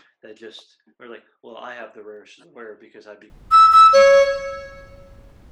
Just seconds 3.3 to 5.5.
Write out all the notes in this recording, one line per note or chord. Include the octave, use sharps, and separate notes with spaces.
E6
E6
C#5